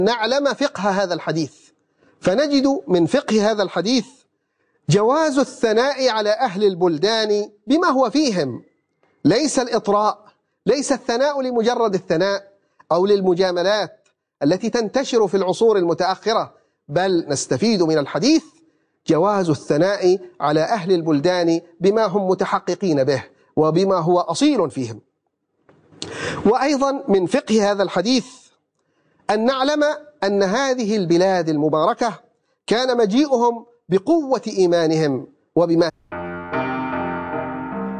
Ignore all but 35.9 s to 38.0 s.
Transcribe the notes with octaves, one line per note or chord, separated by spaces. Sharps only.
F2
C3 D#3
F2
C3 D#3
C2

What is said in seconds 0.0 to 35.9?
نعلم فقه هذا الحديث. فنجد من فقه هذا الحديث جواز الثناء على أهل البلدان بما هو فيهم. ليس الإطراء ليس الثناء لمجرد الثناء أو للمجاملات التي تنتشر في العصور المتأخرة بل نستفيد من الحديث جواز الثناء على أهل البلدان بما هم متحققين به وبما هو أصيل فيهم. وأيضا من فقه هذا الحديث أن نعلم أن هذه البلاد المباركة كان مجيئهم بقوة إيمانهم وبما